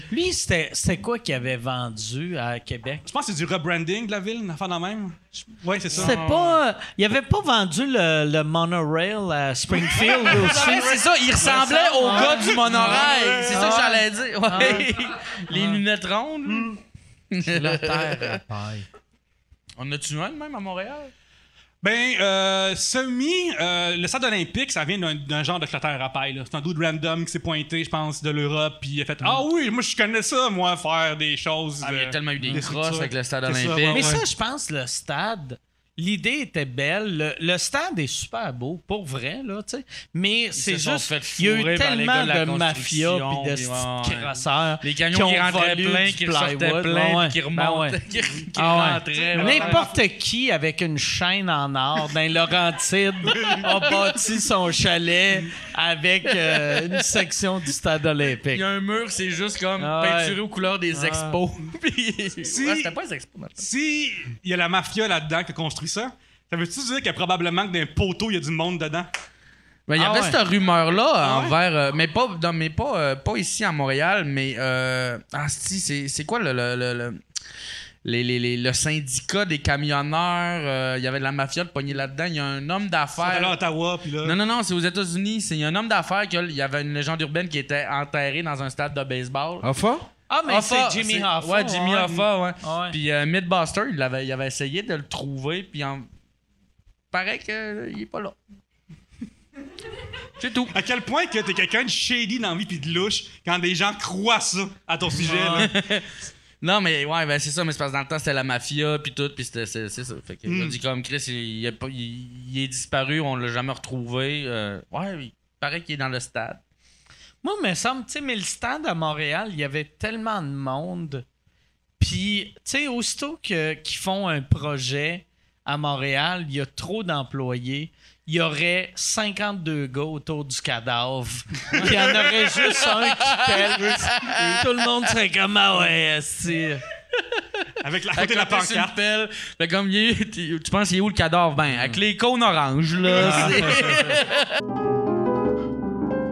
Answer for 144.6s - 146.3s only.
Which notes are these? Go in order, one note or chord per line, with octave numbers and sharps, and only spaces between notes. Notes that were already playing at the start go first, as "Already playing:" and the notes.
Already playing: B2 G#3 B3 G#4
C2 G4
G#4
G4
B2
G#3 F4
G4
B3 B4
G#4
D2 B4
C3
G3
D2
C5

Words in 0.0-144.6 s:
Lui, c'était c'était quoi qu'il avait vendu à Québec? je pense que c'est du rebranding de la ville, une affaire de la même. Ouais, c'est ça. Pas. Il avait pas vendu le, le monorail à Springfield aussi. C'est ça, il ressemblait au gars du monorail. Ouais. C'est ça que j'allais dire. Ouais. Les lunettes rondes. La terre à paille. On a-tu un de même à Montréal? Ben, euh, semi, euh, le stade olympique, ça vient d'un, d'un genre de clotaire à paille. là. C'est un dude random qui s'est pointé, je pense, de l'Europe, puis il a fait Ah oui, moi je connais ça, moi, faire des choses. Ah, mais il y a euh, tellement eu des, des crosses avec le stade ça, olympique. ouais, Mais ouais. ça, je pense, le stade, l'idée était belle. Le, le stade est super beau, pour vrai, là, tu sais. Mais c'est juste. Il y a eu tellement de de mafia puis de crasseurs. Les camions qui qui, ont rentraient du qui pleins, Ouais, puis qui ben remontaient, ouais. qui, qui Ah ouais. rentraient. ouais. N'importe qui avec une chaîne en or dans les Laurentides a bâti son chalet avec euh, une section du stade olympique. Il y a un mur, c'est juste comme Ah ouais. peinturé aux couleurs des Ah. expos. Puis- Si- Ouais, c'était pas les expos. maintenant. Si il y a la mafia là-dedans qui a construit ça, ça veut-tu dire qu'il y a probablement que dans un poteau, il y a du monde dedans? Ben, il y Ah avait ouais. cette rumeur-là Ah ouais? envers. euh, mais pas, non, mais pas, euh, pas ici à Montréal, mais. Euh, ah, si, c'est c'est quoi le. le, le, le- les- les- les- le syndicat des camionneurs, euh, il y avait de la mafia de pogné là-dedans. Il y a un homme allé à d'affaires. Ottawa, puis là. Non, non, non, c'est aux États-Unis. C'est il y a un homme d'affaires qui il y avait une légende urbaine qui était enterrée dans un stade de baseball. Enfin? Ah, mais Hoffa, c'est Jimmy c'est- Hoffa. Ouais, Jimmy ouais. Hoffa, ouais. Ouais. Puis euh, Mythbuster, il avait, il avait essayé de le trouver, puis en... paraît qu'il est pas là. C'est tout. À quel point que t'es quelqu'un de shady dans la vie puis de louche quand des gens croient ça à ton sujet, là? Non, mais ouais, ben c'est ça, mais c'est parce que dans le temps, c'était la mafia, puis tout, puis c'était c'est, c'est ça. Fait que il a Mm. dit comme Chris, il, il est pas- il- il est disparu, on l'a jamais retrouvé. euh, ouais, il paraît qu'il est dans le stade. Moi, il me semble, tu sais, mais le stade à Montréal, il y avait tellement de monde. Puis, tu sais, aussitôt qu'ils font un projet à Montréal, il y a trop d'employés. Il y aurait 52 gars autour du cadavre. Il y en aurait juste un qui pèle. Tout le monde serait comme, ah ouais, c'est. Avec la côté de la pancarte. pelle. Fait comme, il est- tu penses, il est où le cadavre? Ben, avec les cônes oranges, là. c'est-